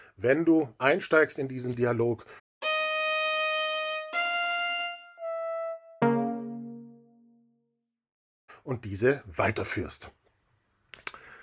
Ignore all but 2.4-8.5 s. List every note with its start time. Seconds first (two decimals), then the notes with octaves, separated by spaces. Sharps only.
2.63 D#5
4.13 F5
5.20 E5
6.02 C#3 A#3